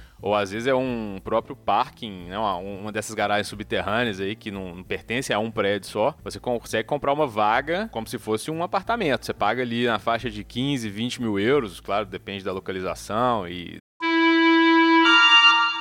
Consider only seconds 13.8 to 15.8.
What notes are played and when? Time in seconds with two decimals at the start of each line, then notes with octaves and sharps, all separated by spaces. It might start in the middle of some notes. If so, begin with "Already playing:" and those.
14.01 E4
15.04 A#5 D6 F6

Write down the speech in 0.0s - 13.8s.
Ou às vezes é um próprio parking, né? uma, uma dessas garagens subterrâneas aí que não, não pertence a um prédio só. Você consegue comprar uma vaga como se fosse um apartamento. Você paga ali na faixa de 15, 20 mil euros, claro, depende da localização e